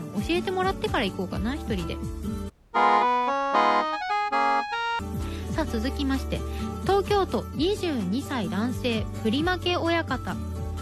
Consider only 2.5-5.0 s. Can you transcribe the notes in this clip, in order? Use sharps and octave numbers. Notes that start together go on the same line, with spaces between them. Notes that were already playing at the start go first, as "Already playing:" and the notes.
G#3 B3 F4 G#4 A#4
B3 B4
C#4 C#5
G#3 B3 D#4 F4 G#4 D#5
G#5
F#5
G#4 G#5
A#3 C#4 G#4 G#5
A#4 A#5